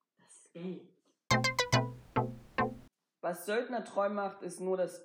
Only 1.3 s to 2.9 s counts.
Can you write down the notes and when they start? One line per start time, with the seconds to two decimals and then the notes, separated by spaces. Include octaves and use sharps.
1.31 B2 A3 C4 C5 C6
1.44 C5 C6
1.59 B4 B5
1.72 B2 A3 C4 B4 B5
2.16 B2 A3 C4
2.58 B2 A3 C4